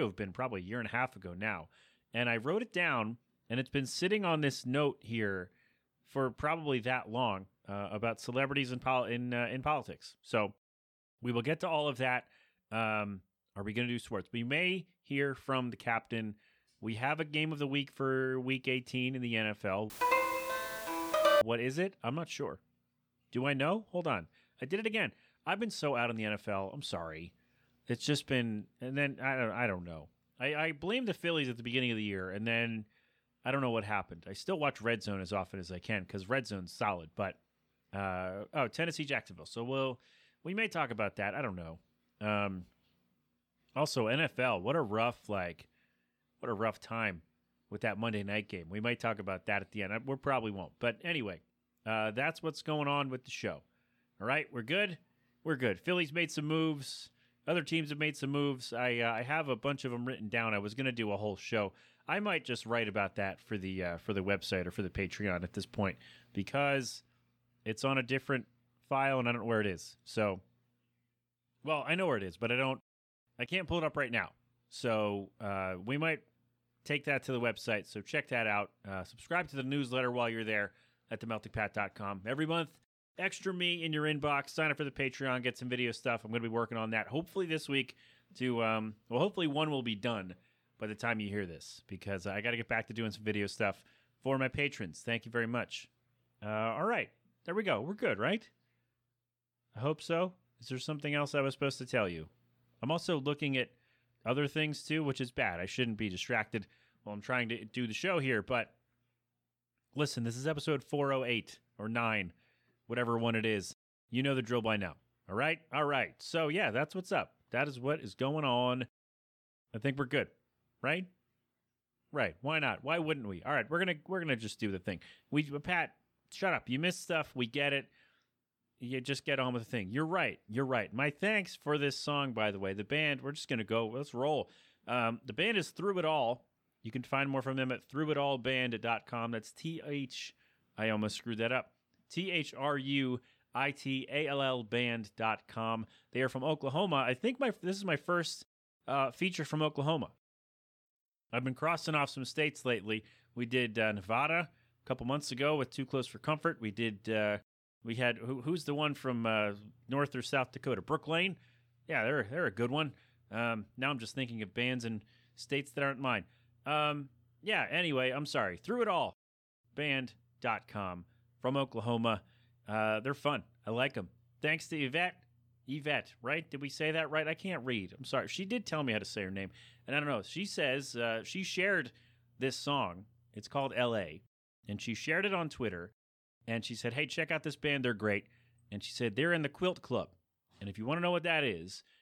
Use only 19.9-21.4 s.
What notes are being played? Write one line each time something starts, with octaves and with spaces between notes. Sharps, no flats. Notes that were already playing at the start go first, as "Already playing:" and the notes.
B4
E3 C5
A3
E3
D#5
A3 D5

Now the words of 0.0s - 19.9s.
have been probably a year and a half ago now. And I wrote it down, and it's been sitting on this note here for probably that long uh, about celebrities in pol- in uh, in politics. So we will get to all of that. Um, are we going to do sports? We may hear from the captain. We have a game of the week for week 18 in the NFL.